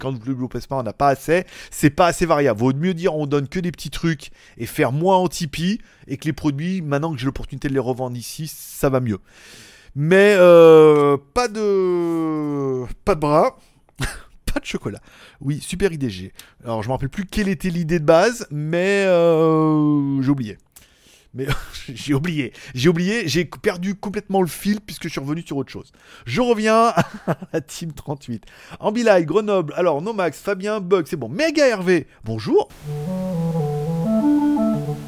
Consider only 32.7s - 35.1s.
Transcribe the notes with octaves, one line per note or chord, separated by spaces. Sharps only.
D3
F#3
E3
E3
D3
E3
A3
D4
D4
A3
D3
D3